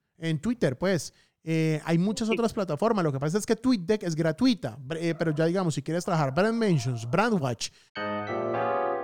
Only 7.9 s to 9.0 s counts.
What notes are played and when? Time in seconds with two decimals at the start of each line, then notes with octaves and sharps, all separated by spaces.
7.95 G#2 D#5 A5 F#6 G6 C#7
8.27 A#2 F3 G4 E5 B6
8.54 B3 C#4 F4 G4 G#4 C#5